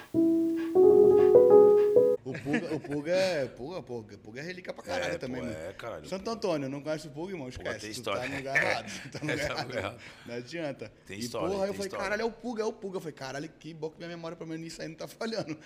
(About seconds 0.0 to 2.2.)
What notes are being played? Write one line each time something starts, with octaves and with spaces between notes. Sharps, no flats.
E4
F#4
G#4
F#4
G#4
F#4
G#4
F#4
B4
G#4
B4